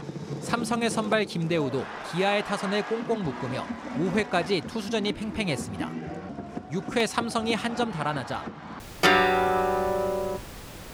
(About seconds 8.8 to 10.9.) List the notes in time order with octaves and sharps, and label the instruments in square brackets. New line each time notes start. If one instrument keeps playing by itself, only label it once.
[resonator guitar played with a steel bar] G2 F#3 G3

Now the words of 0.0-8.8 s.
삼성의 선발 김대우도 기아의 타선을 꽁꽁 묶으며 5회까지 투수전이 팽팽했습니다. 6회 삼성이 한 점 달아나자